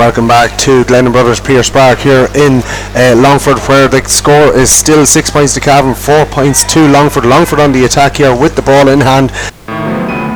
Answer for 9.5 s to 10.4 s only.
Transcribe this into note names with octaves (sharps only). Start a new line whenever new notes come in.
A2 D#3
C3 F3 F#3 A3 B3
D2 B3 B5 D#7